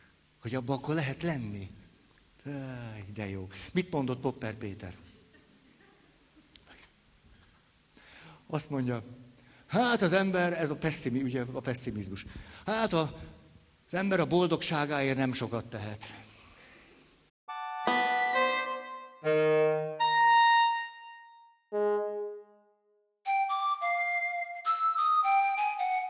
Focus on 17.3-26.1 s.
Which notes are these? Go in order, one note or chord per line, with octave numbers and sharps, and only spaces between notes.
F#5 A5 D6
B3 B6
C5 D5
D#3
A#5
G#3
G5
D6
F5
E6
D#6
G5
G#5
F#5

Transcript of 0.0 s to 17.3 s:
hogy abban akkor lehet lenni. De jó. Mit mondott Popper Péter? Azt mondja, hát az ember, ez a, pessimizmus, ugye a pessimizmus, hát a, az ember a boldogságáért nem sokat tehet.